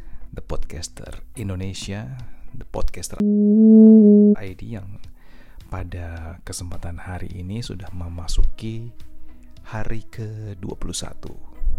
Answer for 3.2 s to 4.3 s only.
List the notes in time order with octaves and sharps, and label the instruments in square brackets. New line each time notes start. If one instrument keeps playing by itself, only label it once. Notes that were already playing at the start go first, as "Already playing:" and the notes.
Already playing: [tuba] G#3
A3
G#3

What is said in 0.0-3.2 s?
The Podcaster Indonesia, The Podcaster